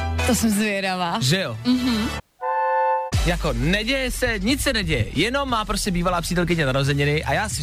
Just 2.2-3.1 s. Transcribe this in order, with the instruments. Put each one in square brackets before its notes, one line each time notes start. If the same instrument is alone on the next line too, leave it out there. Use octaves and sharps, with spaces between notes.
[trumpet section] C5 F#5 A5